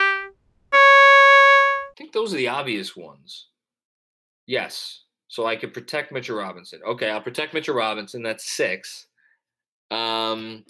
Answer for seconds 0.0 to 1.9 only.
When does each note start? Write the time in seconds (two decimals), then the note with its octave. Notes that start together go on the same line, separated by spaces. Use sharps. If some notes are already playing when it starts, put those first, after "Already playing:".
Already playing: G4
0.74 C#5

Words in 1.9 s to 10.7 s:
think those are the obvious ones. Yes. So I could protect Mitchell Robinson. Okay, I'll protect Mitchell Robinson. That's six. Um,